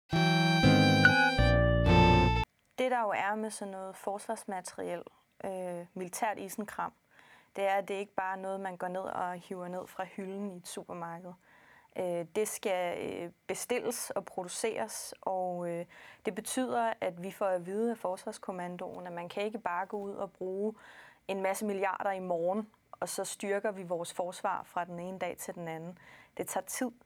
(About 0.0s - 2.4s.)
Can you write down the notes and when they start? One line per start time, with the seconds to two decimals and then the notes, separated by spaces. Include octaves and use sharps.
0.13 E3 F#3 G5
0.63 G#2 D#3 G#3 B3 C4
1.05 G#5 F#6
1.38 A#1 D5
1.86 F#2 B2 F3 A4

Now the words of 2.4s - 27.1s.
det der jo er med sådan noget forsvarsmateriel, øh, militært isenkram, det er, at det ikke bare er noget, man går ned og hiver ned fra hylden i et supermarked. Øh, det skal øh, bestilles og produceres, og øh, det betyder, at vi får at vide af Forsvarskommandoen, at man kan ikke bare gå ud og bruge en masse milliarder i morgen, og så styrker vi vores forsvar fra den ene dag til den anden. Det tager tid,